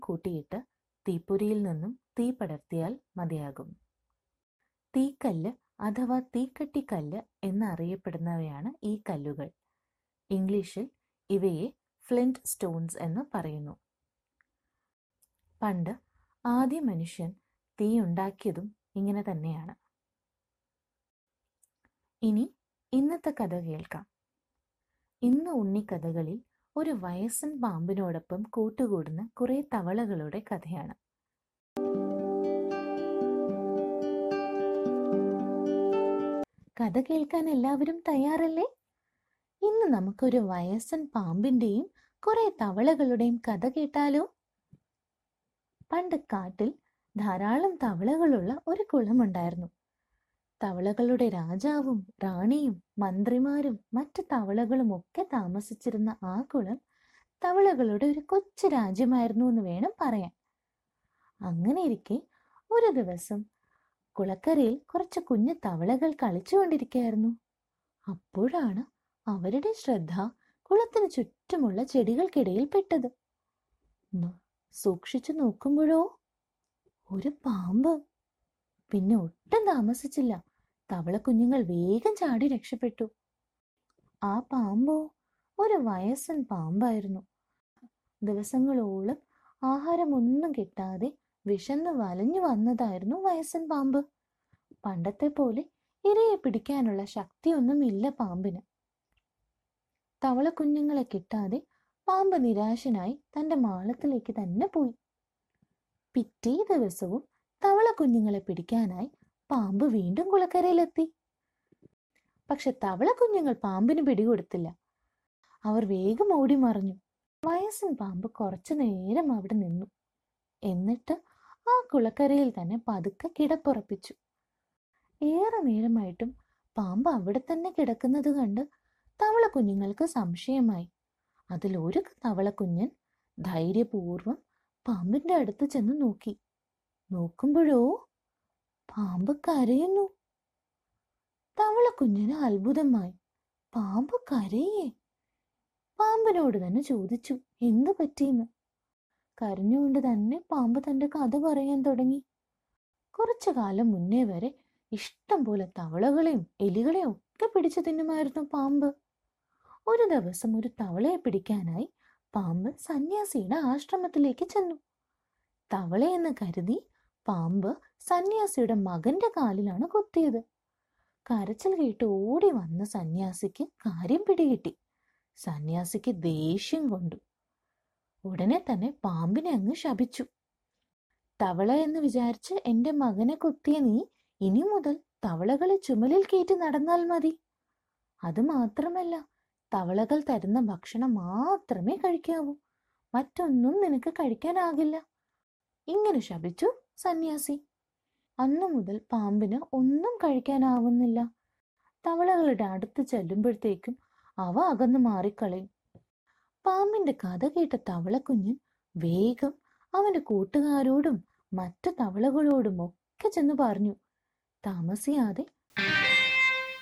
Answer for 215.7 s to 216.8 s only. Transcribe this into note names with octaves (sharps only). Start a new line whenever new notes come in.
G3
D#4
G4
C5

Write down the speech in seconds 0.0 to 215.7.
കൂട്ടിയിട്ട് തീപ്പൊരിയിൽ നിന്നും തീ പടർത്തിയാൽ മതിയാകും. തീക്കല്ല് അഥവാ തീക്കട്ടിക്കല്ല് എന്നറിയപ്പെടുന്നവയാണ് ഈ കല്ലുകൾ. ഇംഗ്ലീഷിൽ ഇവയെ ഫ്ലിന്റ് സ്റ്റോൺസ് എന്ന് പറയുന്നു. പണ്ട് ആദ്യ മനുഷ്യൻ തീ ഉണ്ടാക്കിയതും ഇങ്ങനെ തന്നെയാണ്. ഇനി ഇന്നത്തെ കഥ കേൾക്കാം. ഇന്ന് ഉണ്ണിക്കഥകളിൽ ഒരു വയസ്സൻ പാമ്പിനോടൊപ്പം കൂട്ടുകൂടുന്ന കുറെ തവളകളുടെ കഥയാണ്. കഥ കേൾക്കാൻ എല്ലാവരും തയ്യാറല്ലേ? ഇന്ന് നമുക്കൊരു വയസ്സൻ പാമ്പിന്റെയും കുറെ തവളകളുടെയും കഥ കേട്ടാലോ? പണ്ട് കാട്ടിൽ ധാരാളം തവളകളുള്ള ഒരു കുളമുണ്ടായിരുന്നു. തവളകളുടെ രാജാവും റാണിയും മന്ത്രിമാരും മറ്റു തവളകളും ഒക്കെ താമസിച്ചിരുന്ന ആ കുളം തവളകളുടെ ഒരു കൊച്ചു രാജ്യമായിരുന്നു എന്ന് വേണം പറയാൻ. അങ്ങനെ ഇരിക്കെ ഒരു ദിവസം കുളക്കരയിൽ കുറച്ച് കുഞ്ഞു തവളകൾ കളിച്ചുകൊണ്ടിരിക്കുകയായിരുന്നു അപ്പോഴാണ് അവരുടെ ശ്രദ്ധ കുളത്തിന് ചുറ്റുമുള്ള ചെടികൾക്കിടയിൽ പെട്ടത്. സൂക്ഷിച്ചു നോക്കുമ്പോഴോ? ഒരു പാമ്പ്. പിന്നെ ഒട്ടും താമസിച്ചില്ല. തവള കുഞ്ഞുങ്ങൾ വേഗം ചാടി രക്ഷപ്പെട്ടു. ആ പാമ്പോ? ഒരു വയസ്സൻ പാമ്പായിരുന്നു. ദിവസങ്ങളോളം ആഹാരമൊന്നും കിട്ടാതെ വിശന്ന് വലഞ്ഞു വന്നതായിരുന്നു വയസ്സൻ പാമ്പ്. പണ്ടത്തെ പോലെ ഇരയെ പിടിക്കാനുള്ള ശക്തിയൊന്നും ഇല്ല പാമ്പിന്. തവള കുഞ്ഞുങ്ങളെ കിട്ടാതെ പാമ്പ് നിരാശനായി തന്റെ മാളത്തിലേക്ക് തന്നെ പോയി. പിറ്റേ ദിവസവും തവള കുഞ്ഞുങ്ങളെ പിടിക്കാനായി പാമ്പ് വീണ്ടും കുളക്കരയിലെത്തി. പക്ഷെ തവള കുഞ്ഞുങ്ങൾ പാമ്പിന് പിടികൊടുത്തില്ല. അവർ വേഗം ഓടി മറിഞ്ഞു. വയസ്സൻ പാമ്പ് കുറച്ചു നേരം അവിടെ നിന്നു. എന്നിട്ട് ആ കുളക്കരയിൽ തന്നെ പതുക്കെ കിടപ്പുറപ്പിച്ചു. ഏറെ നേരമായിട്ടും പാമ്പ് അവിടെ തന്നെ കിടക്കുന്നത് കണ്ട് തവള കുഞ്ഞുങ്ങൾക്ക് സംശയമായി. അതിൽ ഒരു തവള കുഞ്ഞൻ ധൈര്യപൂർവം പാമ്പിന്റെ അടുത്ത് ചെന്ന് നോക്കി. നോക്കുമ്പോഴോ പാമ്പ് കരയുന്നു. തവള കുഞ്ഞിന് അത്ഭുതമായി. പാമ്പ് കരയേ? പാമ്പിനോട് തന്നെ ചോദിച്ചു. എന്ത് പറ്റിയെന്ന്? കരഞ്ഞുകൊണ്ട് തന്നെ പാമ്പ് തന്റെ കഥ പറയാൻ തുടങ്ങി. കുറച്ചു കാലം മുന്നേ വരെ ഇഷ്ടം പോലെ തവളകളെയും എലികളെയും ഒക്കെ പിടിച്ചു തിന്നുമായിരുന്നു പാമ്പ്. ഒരു ദിവസം ഒരു തവളയെ പിടിക്കാനായി പാമ്പ് സന്യാസിയുടെ ആശ്രമത്തിലേക്ക് ചെന്നു. തവളയെന്ന് കരുതി പാമ്പ് സന്യാസിയുടെ മകന്റെ കാലിലാണ് കൊത്തിയത്. കരച്ചിൽ കേട്ട് ഓടി വന്ന സന്യാസിക്ക് കാര്യം പിടികിട്ടി. സന്യാസിക്ക് ദേഷ്യം കൊണ്ടു. ഉടനെ തന്നെ പാമ്പിനെ അങ്ങ് ശപിച്ചു. തവള എന്ന് വിചാരിച്ച് എന്റെ മകനെ കുത്തിയ നീ ഇനി മുതൽ തവളകളെ ചുമലിൽ കയറ്റി നടന്നാൽ മതി. അത് മാത്രമല്ല തവളകൾ തരുന്ന ഭക്ഷണം മാത്രമേ കഴിക്കാവൂ. മറ്റൊന്നും നിനക്ക് കഴിക്കാനാകില്ല. ഇങ്ങനെ ശപിച്ചു സന്യാസി. അന്നു മുതൽ പാമ്പിന് ഒന്നും കഴിക്കാനാവുന്നില്ല. തവളകളുടെ അടുത്ത് ചെല്ലുമ്പോഴത്തേക്കും അവ അകന്നു മാറിക്കളയും. പാമ്പിന്റെ കഥ കേട്ട തവളക്കുഞ്ഞൻ വേഗം അവന്റെ കൂട്ടുകാരോടും മറ്റു തവളകളോടും ഒക്കെ ചെന്ന് പറഞ്ഞു. താമസിയാതെ